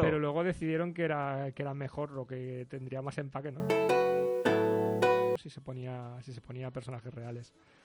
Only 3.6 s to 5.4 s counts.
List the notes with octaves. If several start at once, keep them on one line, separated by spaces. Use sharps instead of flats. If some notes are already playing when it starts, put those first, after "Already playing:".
Already playing: F#2 C#3 A3
E4 A4
F#4 B4
A2 F#3 B3 E4 A4
F#4 B4